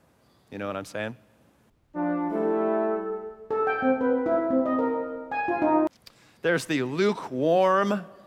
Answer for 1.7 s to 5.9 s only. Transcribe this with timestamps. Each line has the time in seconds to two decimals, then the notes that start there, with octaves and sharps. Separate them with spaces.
1.94 F3 D4
2.31 G3 A3 E4 A4
3.51 A4
3.67 G5
3.82 C4
4.01 B4
4.26 E4
4.50 C4
4.66 D#5
4.79 A#4
5.32 G#5
5.48 F4
5.62 D#4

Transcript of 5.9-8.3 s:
There's the lukewarm